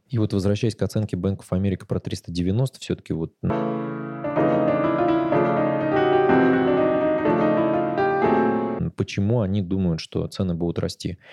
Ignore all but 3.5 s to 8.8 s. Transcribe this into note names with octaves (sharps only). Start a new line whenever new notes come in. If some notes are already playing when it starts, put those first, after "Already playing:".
Already playing: C#3 E3 A3 E4
D4
F2 C#3 E3 A3 D#4
D#4
D4
E4
F4
E4
C#3 F3 A3 D4
D#4
D#4
G4
F#4
G4
F2 C3 E3 G#3 C4 F#4
F#4
D4
D#4
D4
D#4
D#4
C#3 F3 A3 D4
D#4
E4
F4
G4
A#2 F#3 A3 C4 G#4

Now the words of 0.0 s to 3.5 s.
И вот возвращаясь к оценке Bank of America про 390, все-таки вот